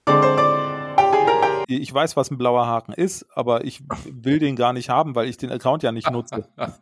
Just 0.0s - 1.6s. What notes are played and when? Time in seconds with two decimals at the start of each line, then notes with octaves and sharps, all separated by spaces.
0.07 D3 G#3 C4 D5 D6
0.22 C5 C6
0.37 D5 D6
0.98 G4 G5
1.13 G#4 G#5
1.27 A#4 A#5
1.42 G4 G5